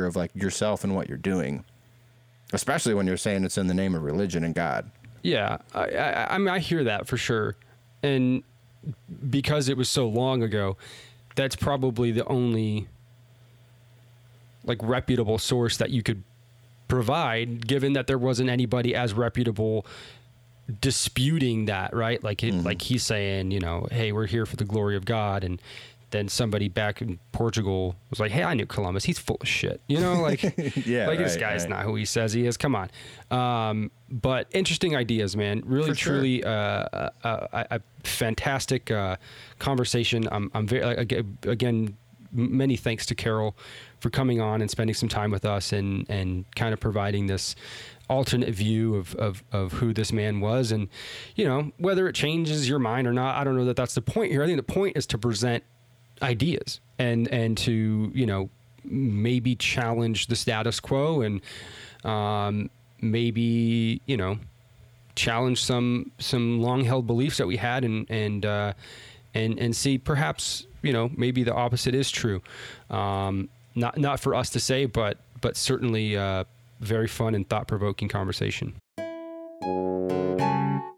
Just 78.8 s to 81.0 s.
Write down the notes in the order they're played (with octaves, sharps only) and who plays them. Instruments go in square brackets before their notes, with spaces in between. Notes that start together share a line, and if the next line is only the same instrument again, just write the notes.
[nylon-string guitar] E4
[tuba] F#2 [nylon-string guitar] G#5
[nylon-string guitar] D3
[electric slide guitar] C#3 G3 [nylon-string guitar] F#4 G#5 A5